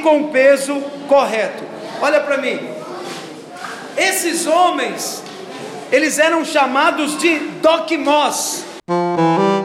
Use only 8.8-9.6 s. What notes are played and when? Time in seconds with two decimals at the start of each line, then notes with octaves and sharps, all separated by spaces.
8.89 F3
9.17 E3
9.37 G3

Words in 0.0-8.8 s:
com peso correto. Olha para mim. Esses homens, eles eram chamados de dokimos,